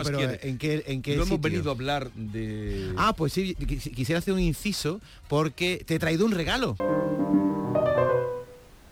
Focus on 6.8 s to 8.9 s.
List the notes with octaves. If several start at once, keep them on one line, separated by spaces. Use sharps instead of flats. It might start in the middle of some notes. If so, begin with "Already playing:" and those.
Already playing: G2 C5
D#3
D#3
G2
G2
D#3
B2
B2 D#5
D5
B2 C5
B2 B4